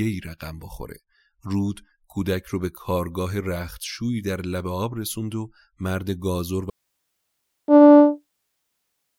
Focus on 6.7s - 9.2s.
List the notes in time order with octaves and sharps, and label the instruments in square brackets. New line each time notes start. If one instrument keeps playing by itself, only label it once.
[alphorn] D4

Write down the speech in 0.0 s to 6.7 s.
ای رقم بخوره. رود کودک رو به کارگاه رختشویی در لب آب رسوند و مرد گازور